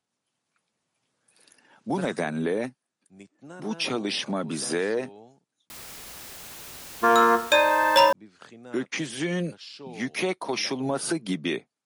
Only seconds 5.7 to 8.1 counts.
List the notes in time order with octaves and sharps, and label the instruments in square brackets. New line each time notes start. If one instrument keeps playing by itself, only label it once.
[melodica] A#3 F4
[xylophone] E6
[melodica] D#4 C5 A5 [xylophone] D5 D#7
[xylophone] C#5 A#5 B5